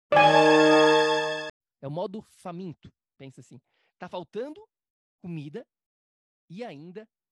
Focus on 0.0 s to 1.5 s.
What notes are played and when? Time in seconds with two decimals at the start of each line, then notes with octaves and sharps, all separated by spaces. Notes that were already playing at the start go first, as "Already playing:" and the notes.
0.12 D#3 D5 G#5 A5 G#6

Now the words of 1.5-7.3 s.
É o modo faminto. Pensa assim: está faltando comida e ainda